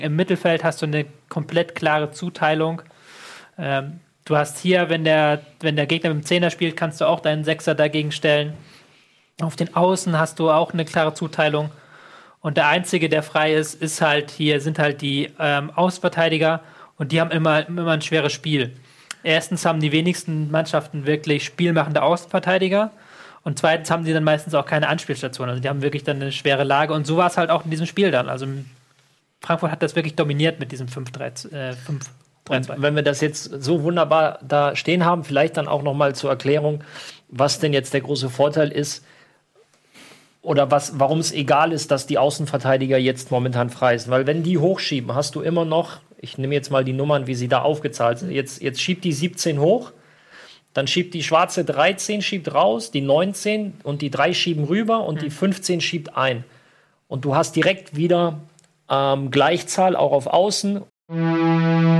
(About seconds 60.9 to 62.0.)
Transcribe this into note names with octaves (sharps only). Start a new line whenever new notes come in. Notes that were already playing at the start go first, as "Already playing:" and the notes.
E3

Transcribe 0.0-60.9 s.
Im Mittelfeld hast du eine komplett klare Zuteilung. Ähm, du hast hier, wenn der, wenn der Gegner mit dem Zehner spielt, kannst du auch deinen Sechser dagegen stellen. Auf den Außen hast du auch eine klare Zuteilung. Und der einzige, der frei ist, ist halt hier, sind halt die ähm, Außenverteidiger und die haben immer, immer ein schweres Spiel. Erstens haben die wenigsten Mannschaften wirklich spielmachende Außenverteidiger und zweitens haben die dann meistens auch keine Anspielstation. Also die haben wirklich dann eine schwere Lage und so war es halt auch in diesem Spiel dann. Also Frankfurt hat das wirklich dominiert mit diesem 5-3. Äh, 5 Und wenn wir das jetzt so wunderbar da stehen haben, vielleicht dann auch noch mal zur Erklärung, was denn jetzt der große Vorteil ist oder was, warum es egal ist, dass die Außenverteidiger jetzt momentan frei sind. Weil wenn die hochschieben, hast du immer noch, ich nehme jetzt mal die Nummern, wie sie da aufgezahlt sind. Jetzt, jetzt schiebt die 17 hoch, dann schiebt die schwarze 13 schiebt raus, die 19 und die 3 schieben rüber und die 15 schiebt ein. Und du hast direkt wieder ähm, Gleichzahl auch auf Außen.